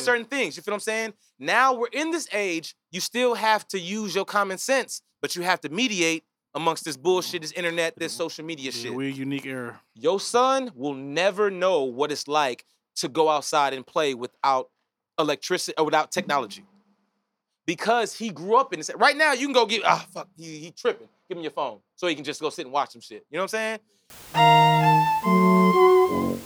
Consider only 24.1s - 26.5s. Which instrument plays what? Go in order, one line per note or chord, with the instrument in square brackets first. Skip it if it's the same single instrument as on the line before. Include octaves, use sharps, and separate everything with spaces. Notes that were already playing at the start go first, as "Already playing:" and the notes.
[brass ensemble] D#3 [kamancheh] F5 A#5
[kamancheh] A5
[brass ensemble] F#3 A3 [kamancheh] C6
[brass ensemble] F#4
F#1 E2